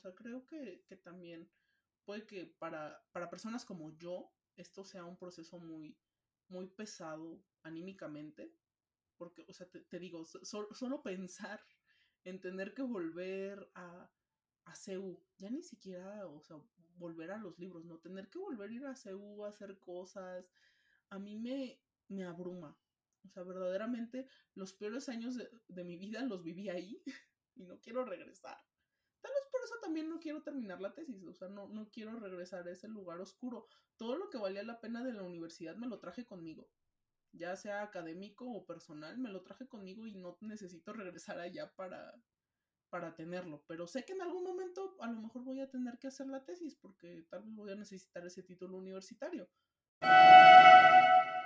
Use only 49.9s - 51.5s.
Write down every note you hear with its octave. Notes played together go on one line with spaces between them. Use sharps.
E5 F#5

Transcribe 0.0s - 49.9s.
sea, creo que, que también puede que para, para personas como yo esto sea un proceso muy, muy pesado anímicamente, porque, o sea, te, te digo, so, solo pensar en tener que volver a, a CEU, ya ni siquiera, o sea, volver a los libros, no, tener que volver a ir a CEU a hacer cosas, a mí me, me abruma. O sea, verdaderamente los peores años de, de mi vida los viví ahí y no quiero regresar. Tal vez por eso también no quiero terminar la tesis, o sea, no, no quiero regresar a ese lugar oscuro. Todo lo que valía la pena de la universidad me lo traje conmigo, ya sea académico o personal, me lo traje conmigo y no necesito regresar allá para, para tenerlo. Pero sé que en algún momento a lo mejor voy a tener que hacer la tesis porque tal vez voy a necesitar ese título universitario.